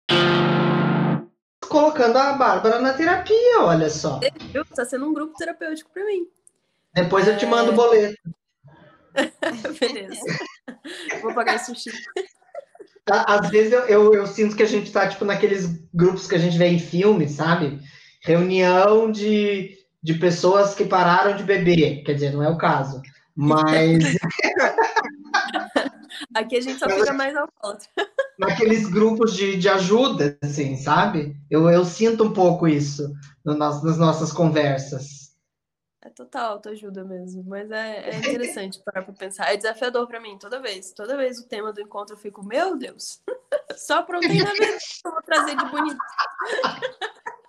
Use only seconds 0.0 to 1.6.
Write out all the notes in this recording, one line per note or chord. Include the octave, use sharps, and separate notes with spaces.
D2 F3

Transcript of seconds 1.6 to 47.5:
colocando a Bárbara na terapia, olha só. Viu? Tá sendo um grupo terapêutico para mim. Depois eu te mando o é... boleto. Beleza. Vou pagar esse sushi. Às vezes eu, eu, eu, sinto que a gente tá, tipo, naqueles grupos que a gente vê em filme, sabe? Reunião de, de pessoas que pararam de beber. Quer dizer, não é o caso. Mas. Aqui a gente só fica mais alcoólatra. Naqueles grupos de, de ajuda, assim, sabe? Eu, eu sinto um pouco isso no, nas, nas nossas conversas. É total autoajuda mesmo, mas é, é interessante parar para pensar. É desafiador para mim toda vez. Toda vez o tema do encontro eu fico, meu Deus, só aprontei na vida que eu vou trazer de bonito.